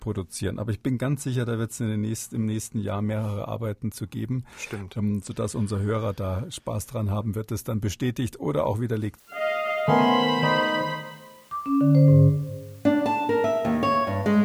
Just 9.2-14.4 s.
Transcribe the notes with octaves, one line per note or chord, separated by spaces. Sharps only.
D#5 F5
D#3 A3 B3 C#4 A#4 C5 B5 C6
D#3 D#4 D5
D6
C#4
D3
C5
G#2
D4
A5
A#4
E5
D#2
C#5
G2
G#3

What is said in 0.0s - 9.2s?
produzieren. Aber ich bin ganz sicher, da wird es nächst, im nächsten Jahr mehrere Arbeiten zu geben. Stimmt. Ähm, sodass unser Hörer da Spaß dran haben wird, es dann bestätigt oder auch widerlegt